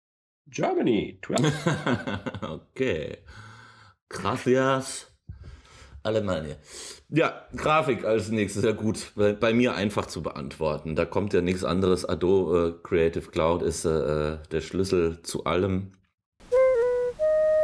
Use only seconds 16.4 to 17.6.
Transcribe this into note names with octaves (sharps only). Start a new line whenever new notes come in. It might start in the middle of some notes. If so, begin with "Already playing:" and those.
B4
C5
A#4
B4
D#5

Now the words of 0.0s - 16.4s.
Germany, 12. okay. Gracias. Alemannia. Ja, Grafik als nächstes. Ja gut, bei, bei, mir einfach zu beantworten. Da kommt ja nichts anderes. Adobe Creative Cloud ist äh, der Schlüssel zu allem.